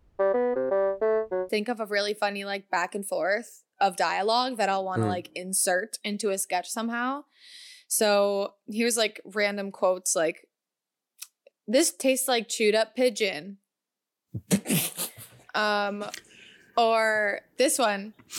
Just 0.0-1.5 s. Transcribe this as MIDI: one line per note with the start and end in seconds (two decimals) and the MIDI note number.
0.19 0.32 55
0.34 0.51 59
0.56 0.70 48
0.71 0.92 55
1.01 1.20 57
1.32 1.42 54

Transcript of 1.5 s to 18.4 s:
think of a really funny like back and forth of dialogue that I'll want to Hmm. like insert into a sketch somehow. So, here's like random quotes like this tastes like chewed up pigeon. um or this one